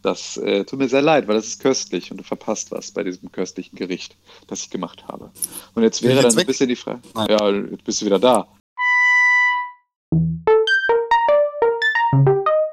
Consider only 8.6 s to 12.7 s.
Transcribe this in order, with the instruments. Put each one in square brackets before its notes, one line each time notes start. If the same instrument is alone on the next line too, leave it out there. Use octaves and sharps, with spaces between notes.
[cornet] B5
[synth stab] E2
A4
G6
A#4
A#5
D5
A#4
A6
A#5
C#3
G4
D#5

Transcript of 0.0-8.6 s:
Das äh, tut mir sehr leid, weil das ist köstlich und du verpasst was bei diesem köstlichen Gericht, das ich gemacht habe. Und jetzt wäre jetzt dann ein bisschen die Frage, ja, jetzt bist du wieder da,